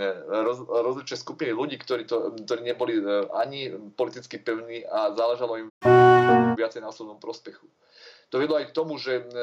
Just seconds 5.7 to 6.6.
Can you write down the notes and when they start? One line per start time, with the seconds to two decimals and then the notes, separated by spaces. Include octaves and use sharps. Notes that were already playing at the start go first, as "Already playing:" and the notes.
5.84 B2 F#4
6.29 A#3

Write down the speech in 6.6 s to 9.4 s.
viacej na osobnom prospechu. To vedlo aj k tomu, že